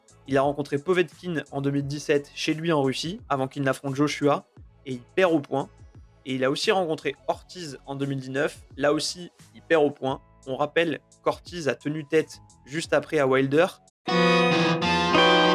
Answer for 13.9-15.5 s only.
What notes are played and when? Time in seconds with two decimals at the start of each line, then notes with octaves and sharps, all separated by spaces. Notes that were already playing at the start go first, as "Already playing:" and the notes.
14.09 F3 B3 F#4 D#6
14.52 D#3 E3
14.82 E2 F3 A5
15.15 D#4 F#4 B4 C#5 G5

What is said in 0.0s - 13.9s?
Il a rencontré Povetkin en 2017 chez lui en Russie, avant qu'il n'affronte Joshua, et il perd au point. Et il a aussi rencontré Ortiz en 2019. Là aussi, il perd au point. On rappelle qu'Ortiz a tenu tête juste après à Wilder,